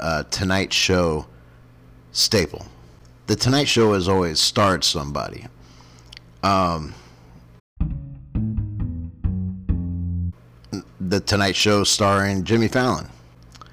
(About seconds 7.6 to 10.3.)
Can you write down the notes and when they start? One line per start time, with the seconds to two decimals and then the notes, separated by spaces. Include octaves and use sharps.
7.80 D3
7.90 C#3
8.35 A2
8.57 G#2
8.80 E2
9.24 F#2
9.69 F2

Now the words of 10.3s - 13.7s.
the Tonight Show starring Jimmy Fallon.